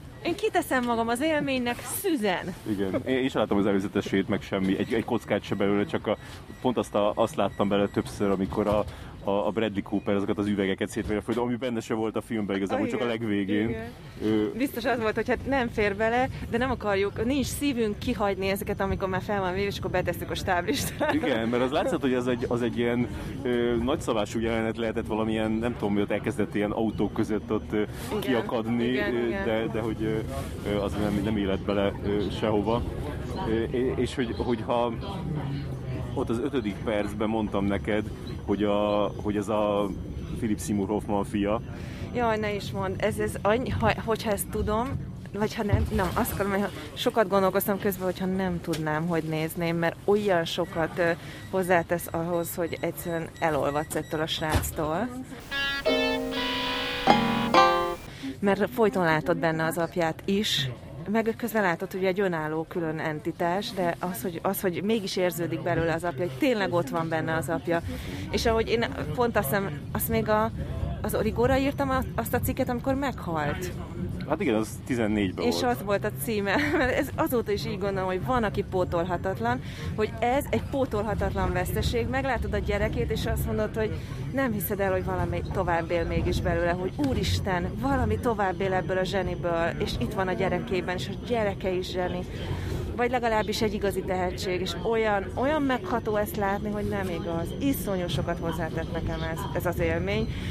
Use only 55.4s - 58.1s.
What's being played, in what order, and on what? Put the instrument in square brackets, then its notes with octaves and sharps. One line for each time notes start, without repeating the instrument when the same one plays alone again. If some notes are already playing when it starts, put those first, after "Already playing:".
[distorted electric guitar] C#4
[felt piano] C4 A#4 D#5 [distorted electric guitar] A4
[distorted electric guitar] C#4 B4
[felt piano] E1 A#3 C7 [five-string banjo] G5 G#5
[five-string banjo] F3 G4 [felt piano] C6 D7